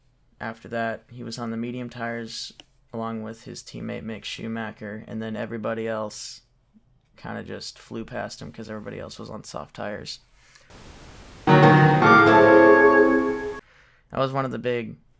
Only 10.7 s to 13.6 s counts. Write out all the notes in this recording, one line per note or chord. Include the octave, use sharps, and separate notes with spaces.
D3 D#3 F#3 A#5
D#3 F#3 B3
A2 G#4 F5 D6
C4 E4 A4 C#5